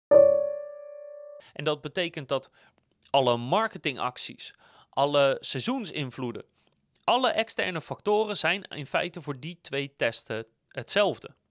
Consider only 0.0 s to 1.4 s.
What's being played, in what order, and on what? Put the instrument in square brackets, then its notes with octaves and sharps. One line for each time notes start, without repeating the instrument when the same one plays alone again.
[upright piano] C#5 D5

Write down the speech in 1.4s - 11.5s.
En dat betekent dat alle marketingacties, alle seizoensinvloeden, alle externe factoren zijn in feite voor die twee testen hetzelfde.